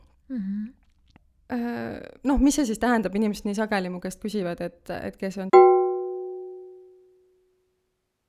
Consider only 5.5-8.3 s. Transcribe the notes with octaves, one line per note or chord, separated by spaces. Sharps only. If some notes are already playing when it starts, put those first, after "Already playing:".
F#4 B4 G5